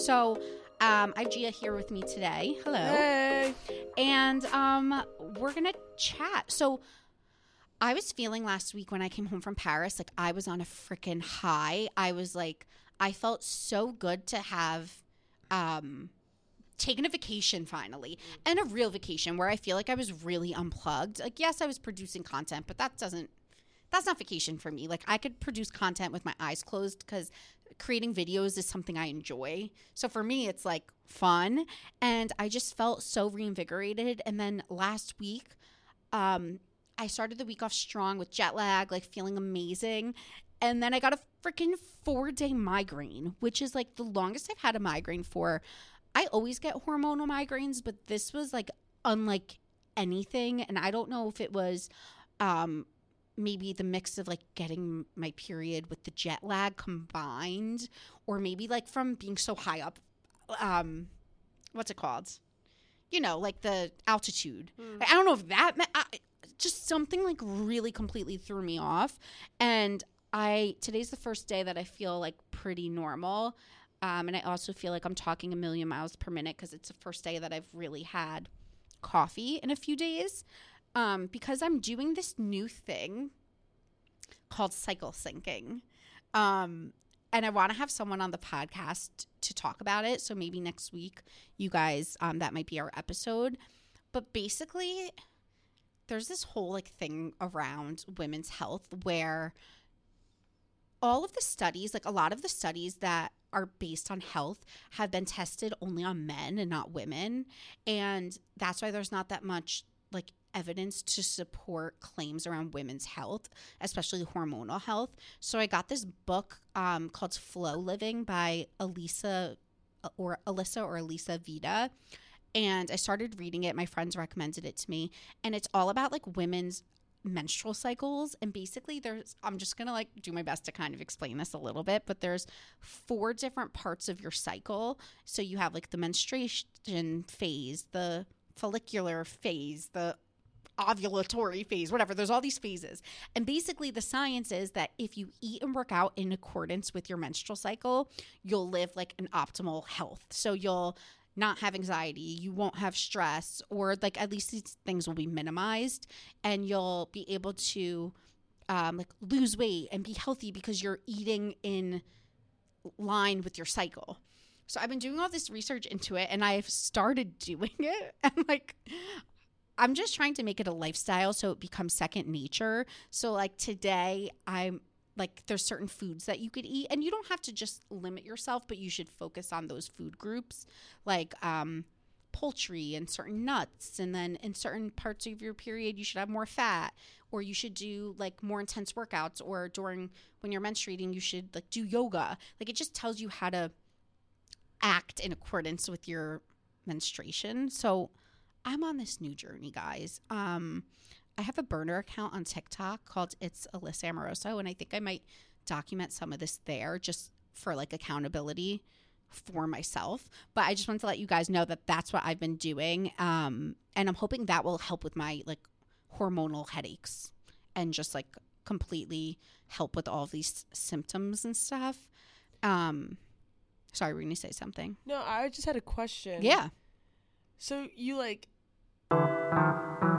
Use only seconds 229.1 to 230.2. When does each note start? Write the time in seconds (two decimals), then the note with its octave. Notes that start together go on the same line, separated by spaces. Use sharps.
229.11 D3 E3 G4 B4 E5
229.52 E3
229.56 D#3 F3
230.02 E3 F#3